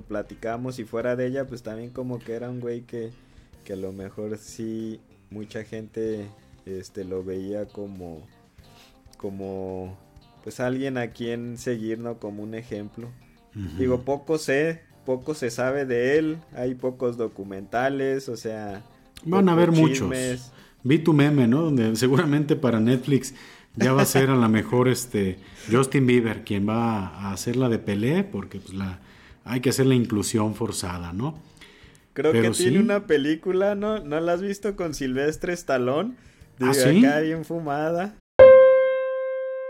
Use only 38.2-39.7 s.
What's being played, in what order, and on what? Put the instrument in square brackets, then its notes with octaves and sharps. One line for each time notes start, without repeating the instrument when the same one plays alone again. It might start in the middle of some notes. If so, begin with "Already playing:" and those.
[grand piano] C5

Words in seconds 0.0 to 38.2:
platicamos. Y fuera de ella, pues también como que era un güey que, que a lo mejor sí mucha gente este, lo veía como, como, pues alguien a quien seguir, ¿no? Como un ejemplo. Digo, poco sé, poco se sabe de él. Hay pocos documentales, o sea... Van a haber muchos. Vi tu meme, ¿no? Donde seguramente para Netflix ya va a ser a lo mejor este Justin Bieber quien va a hacer la de Pelé, porque pues la hay que hacer la inclusión forzada, ¿no? Creo que tiene una película, ¿no? ¿No la has visto con Silvestre Stallone? ¿Ah, Digo, acá bien fumada,